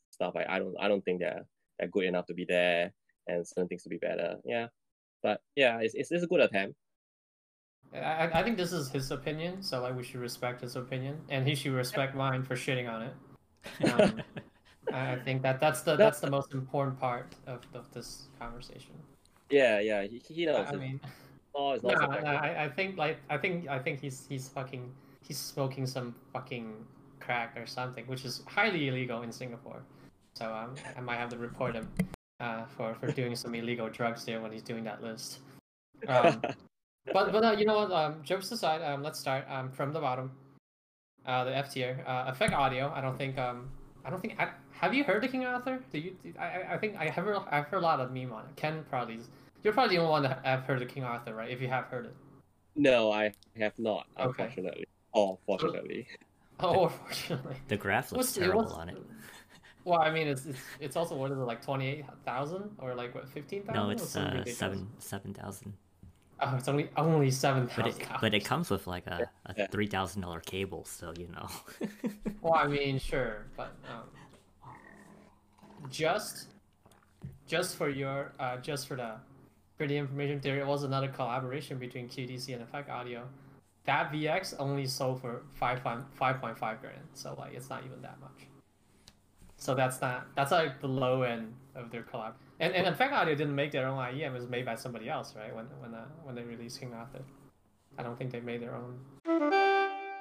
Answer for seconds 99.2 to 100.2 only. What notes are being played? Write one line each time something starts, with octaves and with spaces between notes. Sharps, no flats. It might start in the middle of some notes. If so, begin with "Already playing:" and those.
E4
D4
G4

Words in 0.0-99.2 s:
stuff. I, I don't I don't think they're they're good enough to be there, and certain things to be better. Yeah, but yeah, it's it's, it's a good attempt. I, I- I think this is his opinion, so like we should respect his opinion, and he should respect mine for shitting on it. Um, I I think that that's the that's the most important part of, of this conversation. Yeah, yeah, he, he knows. I mean, oh, it's no, not no, subjective. I, I think like I think I think he's he's fucking he's smoking some fucking crack or something, which is highly illegal in Singapore. So um, I might have to report him uh, for for doing some illegal drugs there when he's doing that list. Um, but but uh, you know what? Um, jokes aside, um, let's start um, from the bottom. Uh, the F tier, uh, effect audio. I don't think um, I don't think. I, have you heard the King Arthur? Do you? I I- I think I have. heard- I've heard a lot of meme on it. Ken probably. is- You're probably the only one that have heard the King Arthur, right? If you have heard it. no, I have not, Okay. unfortunately. Or fortunately. Oh, unfortunately. the graph looks What's- terrible what's- on it. Well, I mean, it's it's, it's also what is it like twenty eight thousand or like what fifteen thousand? No, it's uh, seven seven thousand. Oh, it's only only seven But it but it comes with like a, a Yeah. three thousand dollar cable, so you know. Well, I mean, sure, but um, just just for your uh, just for the for the information, there was another collaboration between QDC and Effect Audio. That VX only sold for five five point five grand, so like it's not even that much. So that's not that's like the low end of their collab. And and in fact, Audio didn't make their own IEM; it was made by somebody else, right? When when uh, when they released King Arthur. I don't think they made their own.